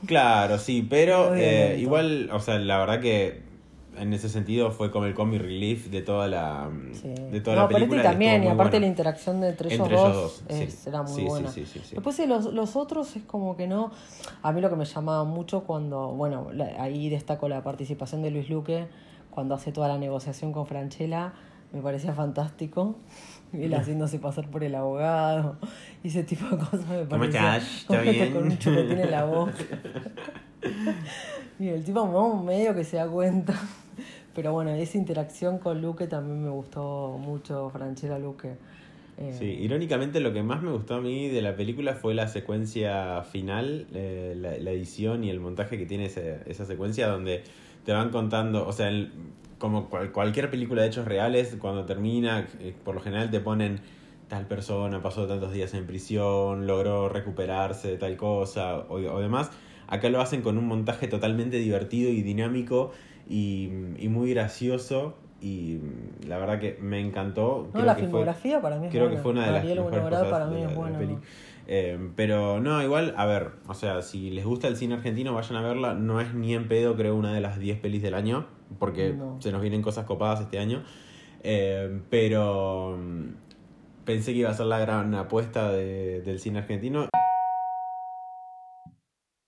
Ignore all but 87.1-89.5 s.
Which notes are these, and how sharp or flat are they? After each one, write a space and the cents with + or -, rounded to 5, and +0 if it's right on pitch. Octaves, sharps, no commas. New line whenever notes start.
F#5 +0 A#5 +0